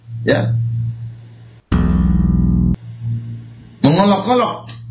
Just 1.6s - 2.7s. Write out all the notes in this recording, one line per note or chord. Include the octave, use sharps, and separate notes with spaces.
E1 B1